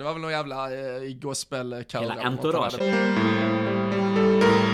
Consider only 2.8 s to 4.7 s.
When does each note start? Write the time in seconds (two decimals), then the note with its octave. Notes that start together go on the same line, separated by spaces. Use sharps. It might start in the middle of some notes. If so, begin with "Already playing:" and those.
Already playing: G3 C5
2.93 A#3
3.16 A2
3.42 A2
3.67 G3
3.92 G3
4.16 G3 A4
4.41 A2 A#4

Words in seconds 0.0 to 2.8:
det var väl någon jävla eh, gospelkör Hela entouraget.